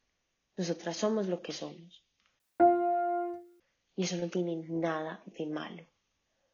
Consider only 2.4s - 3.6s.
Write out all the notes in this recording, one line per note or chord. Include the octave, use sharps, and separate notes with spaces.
F4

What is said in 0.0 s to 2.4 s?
Nosotras somos lo que somos.